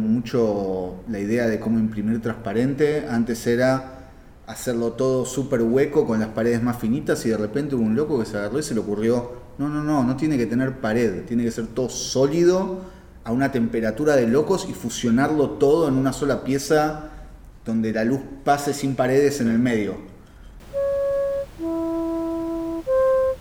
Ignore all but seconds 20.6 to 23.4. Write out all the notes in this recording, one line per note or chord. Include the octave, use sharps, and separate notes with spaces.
C#5
E4
C5